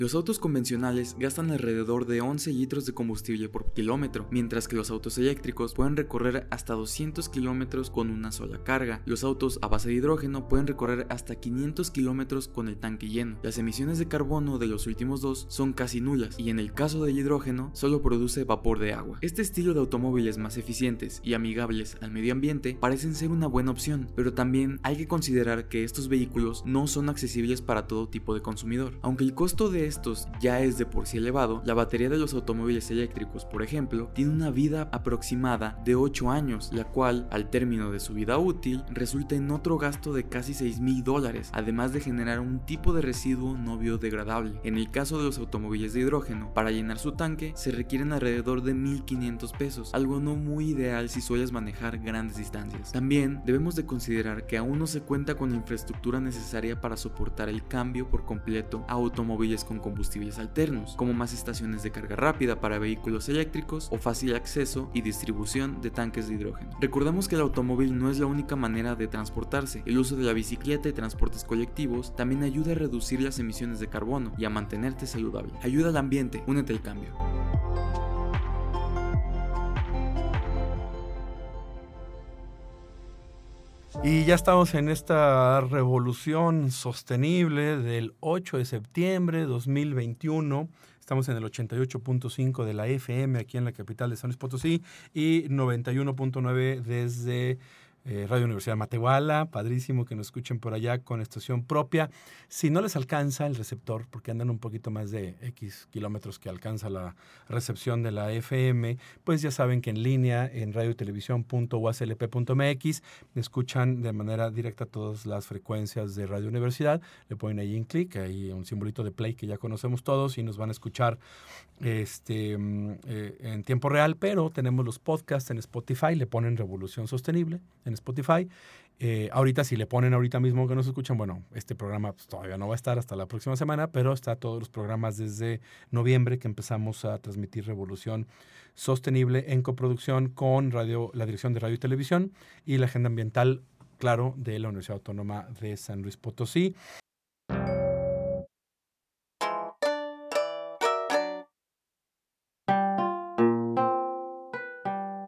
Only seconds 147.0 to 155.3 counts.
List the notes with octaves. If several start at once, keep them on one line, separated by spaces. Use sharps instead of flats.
C2 F2 G3
C#5
E3 F3 G#3 C6
D4 D5
E3 D5
F#4 A#4 D5 E5
F#3 D4 G#4 D5
G3
F4
A#2
C4
B4
G3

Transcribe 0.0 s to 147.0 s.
Los autos convencionales gastan alrededor de 11 litros de combustible por kilómetro, mientras que los autos eléctricos pueden recorrer hasta 200 kilómetros con una sola carga. Los autos a base de hidrógeno pueden recorrer hasta 500 kilómetros con el tanque lleno. Las emisiones de carbono de los últimos dos son casi nulas y en el caso del hidrógeno solo produce vapor de agua. Este estilo de automóviles más eficientes y amigables al medio ambiente parecen ser una buena opción, pero también hay que considerar que estos vehículos no son accesibles para todo tipo de consumidor. Aunque el costo de estos ya es de por sí elevado, la batería de los automóviles eléctricos, por ejemplo, tiene una vida aproximada de 8 años, la cual, al término de su vida útil, resulta en otro gasto de casi 6 mil dólares, además de generar un tipo de residuo no biodegradable. En el caso de los automóviles de hidrógeno, para llenar su tanque se requieren alrededor de 1500 pesos, algo no muy ideal si sueles manejar grandes distancias. También debemos de considerar que aún no se cuenta con la infraestructura necesaria para soportar el cambio por completo a automóviles con combustibles alternos, como más estaciones de carga rápida para vehículos eléctricos o fácil acceso y distribución de tanques de hidrógeno. Recordamos que el automóvil no es la única manera de transportar el uso de la bicicleta y transportes colectivos también ayuda a reducir las emisiones de carbono y a mantenerte saludable. Ayuda al ambiente, únete al cambio. Y ya estamos en esta revolución sostenible del 8 de septiembre de 2021. Estamos en el 88.5 de la FM aquí en la capital de San Luis Potosí y 91.9 desde eh, Radio Universidad Matehuala, padrísimo que nos escuchen por allá con estación propia. Si no les alcanza el receptor, porque andan un poquito más de X kilómetros que alcanza la recepción de la FM, pues ya saben que en línea en radio me escuchan de manera directa todas las frecuencias de Radio Universidad. Le ponen ahí en clic, ahí un simbolito de play que ya conocemos todos y nos van a escuchar este, mm, eh, en tiempo real, pero tenemos los podcasts en Spotify, le ponen Revolución Sostenible en Spotify. Eh, ahorita, si le ponen ahorita mismo que nos escuchan, bueno, este programa pues, todavía no va a estar hasta la próxima semana, pero está todos los programas desde noviembre que empezamos a transmitir Revolución Sostenible en coproducción con radio, la Dirección de Radio y Televisión y la Agenda Ambiental claro, de la Universidad Autónoma de San Luis Potosí.